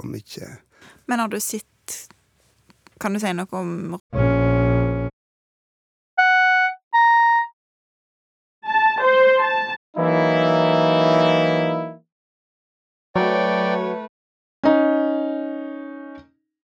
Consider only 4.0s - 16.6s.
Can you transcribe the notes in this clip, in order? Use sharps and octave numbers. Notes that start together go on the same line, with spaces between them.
A#1 C#4
F#5
A#5
A5
C5
A5
E3 F#3 A#3 D#4 E4
F#3 A3 B4 C#5 D5 G5
C#4 D#4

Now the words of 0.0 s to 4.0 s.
mye. Men har du sett Kan du si noe om